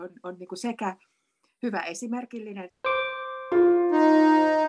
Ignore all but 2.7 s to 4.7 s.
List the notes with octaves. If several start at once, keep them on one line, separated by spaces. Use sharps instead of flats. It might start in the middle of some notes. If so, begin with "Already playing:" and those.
C5 D6
F4
D#4